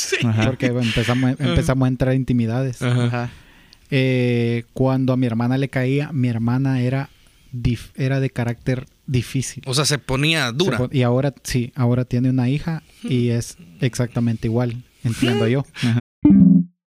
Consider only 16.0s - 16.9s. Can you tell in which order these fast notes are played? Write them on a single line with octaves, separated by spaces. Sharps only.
D4 G3 C4 F3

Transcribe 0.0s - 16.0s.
Ajá. Porque empezamos, empezamos a entrar en intimidades. Ajá. Ajá. Eh, cuando a mi hermana le caía, mi hermana era, dif- era de carácter difícil. O sea, se ponía dura. Se pon- Y ahora sí, ahora tiene una hija y es exactamente igual, entiendo yo. Ajá.